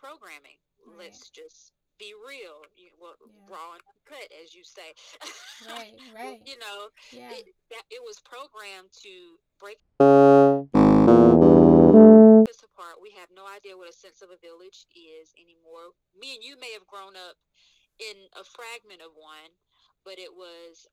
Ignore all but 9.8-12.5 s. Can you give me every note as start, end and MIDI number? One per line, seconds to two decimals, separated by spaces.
10.00 10.59 49
10.74 11.04 32
11.07 11.93 40
11.07 11.34 46
11.41 12.21 43
11.94 12.41 57